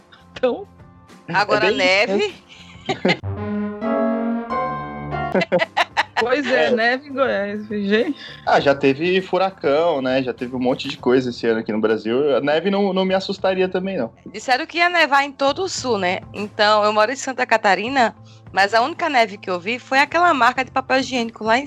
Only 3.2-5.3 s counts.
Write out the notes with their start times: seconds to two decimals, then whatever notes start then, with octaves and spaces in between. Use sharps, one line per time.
3.23 G2
3.37 G#3
3.81 A#3 C#4 G#4 E5
4.50 D2 C5 F#5 C6
5.11 F4 F#4 F5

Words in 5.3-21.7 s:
pois é, é, neve em Goiás, gente. Ah, já teve furacão, né? Já teve um monte de coisa esse ano aqui no Brasil. A neve não, não me assustaria também, não. Disseram que ia nevar em todo o sul, né? Então, eu moro em Santa Catarina, mas a única neve que eu vi foi aquela marca de papel higiênico lá em